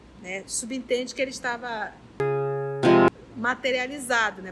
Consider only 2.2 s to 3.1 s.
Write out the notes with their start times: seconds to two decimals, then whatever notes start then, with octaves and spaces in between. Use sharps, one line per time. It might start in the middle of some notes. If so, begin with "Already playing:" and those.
Already playing: C#3 G#4
2.83 C3 F3 G#3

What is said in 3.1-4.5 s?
materializado, né?